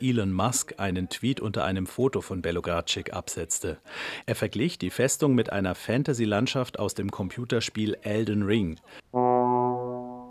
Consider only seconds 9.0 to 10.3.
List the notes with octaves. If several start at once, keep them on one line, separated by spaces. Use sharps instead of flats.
B2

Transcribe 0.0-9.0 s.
Elon Musk einen Tweet unter einem Foto von Belogradschik absetzte. Er verglich die Festung mit einer Fantasy-Landschaft aus dem Computerspiel Elden Ring.